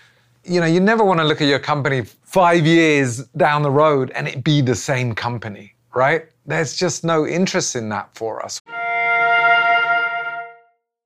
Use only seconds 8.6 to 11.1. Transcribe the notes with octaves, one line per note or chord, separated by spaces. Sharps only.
A#4 F5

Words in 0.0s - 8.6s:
you know, you never want to look at your company five years down the road and it be the same company, right? There's just no interest in that for us.